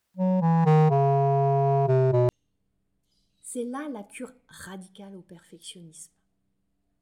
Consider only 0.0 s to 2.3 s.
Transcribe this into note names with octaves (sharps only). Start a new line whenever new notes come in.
F#3
E3
D#3
C#3
C3
B2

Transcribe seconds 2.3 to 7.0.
C'est là la cure radicale au perfectionnisme.